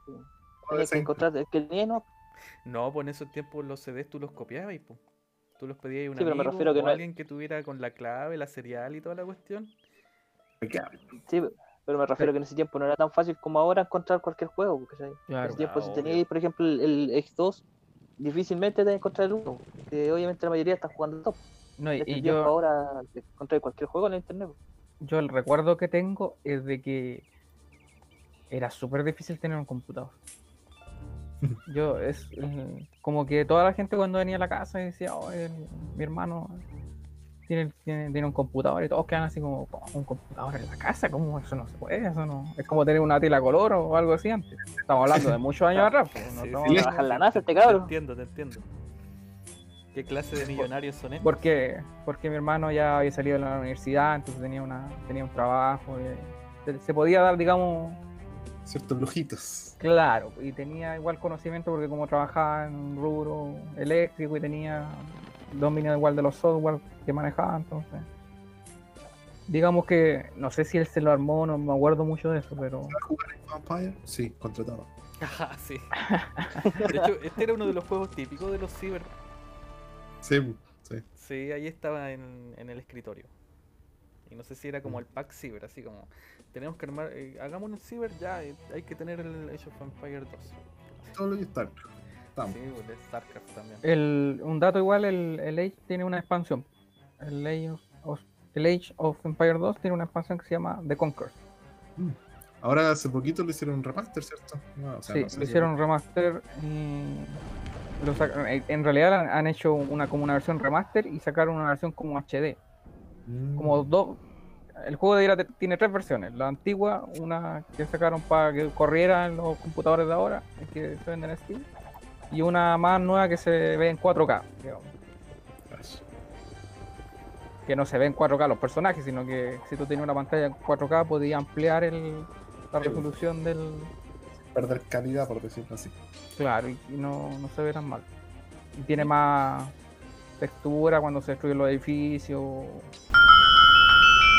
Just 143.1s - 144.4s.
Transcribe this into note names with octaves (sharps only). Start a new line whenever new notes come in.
F6
E6
F#6
E6
E7
F6
E7
D7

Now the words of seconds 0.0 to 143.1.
pues. Tenías que encontrar el que tenía, no. No, pues en esos tiempos los CDs tú los copiabas y pues. Tú los pedías a un Sí, pero me amigo refiero que o no alguien que tuviera con la clave, la serial y toda la cuestión. Sí, pero me refiero que en ese tiempo no era tan fácil como ahora encontrar cualquier juego. Porque, en claro. ese tiempo, Ah, si obvio. teníais, por ejemplo, el, el X2, difícilmente te encontrar el 1. Que obviamente la mayoría está jugando el top. No, y, En y tiempo yo, ahora te encontráis cualquier juego en la internet. pues. yo el recuerdo que tengo es de que era súper difícil tener un computador. Yo es eh, como que toda la gente cuando venía a la casa y decía, oh, el- mi hermano tiene, tiene, tiene un computador y todos quedan así como, "¿Cómo, un computador en la casa, ¿cómo eso no se puede? Eso no. Es como tener una tela color o algo así antes. Estamos hablando de muchos años atrás. pues, no Sí, sí. la NASA este Te cabrón. entiendo, te entiendo. ¿Qué clase de millonarios son estos? Porque, porque mi hermano ya había salido de la universidad, entonces tenía una tenía un trabajo, y se, se podía dar, digamos, Ciertos lujitos. claro, y tenía igual conocimiento porque como trabajaba en un rubro eléctrico y tenía dominio igual de los software que manejaba, entonces digamos que no sé si él se lo armó, no me acuerdo mucho de eso, pero ¿Va a jugar en Vampire? Sí, contratado. Ajá, sí. De hecho, este era uno de los juegos típicos de los ciber. Sí, sí. Sí, ahí estaba en, en el escritorio. Y no sé si era como el pack ciber, así como tenemos que armar, eh, hagamos un ciber ya, eh, hay que tener el Age of Empire 2. Todo lo que está. Estamos. Sí, de StarCraft también. el, un dato igual, el, el Age tiene una expansión. El Age of, el Age of Empire 2 tiene una expansión que se llama The Conquer. Ahora hace poquito le hicieron un remaster, ¿cierto? No, o sea, Sí, no sé le si- hicieron un remaster y lo sac- en- realidad han- han hecho una como una versión remaster y sacaron una versión como HD. Mm. Como dos. El juego de ira tiene tres versiones. La antigua, una que sacaron para que corriera en los computadores de ahora, que se venden en Steam, y una más nueva que se ve en 4K, digamos. Que no se ve en 4K los personajes, sino que si tú tenías una pantalla en 4K podías ampliar el, la Sí. resolución del, Perder calidad, por decirlo así. Claro, y, y no, no se ve tan mal. Y tiene más textura cuando se destruyen los edificios.